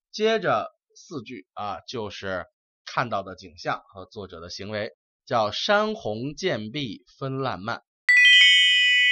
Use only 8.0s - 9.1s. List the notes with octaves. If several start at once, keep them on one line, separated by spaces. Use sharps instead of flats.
B6
D#7
G7
F#7
C#7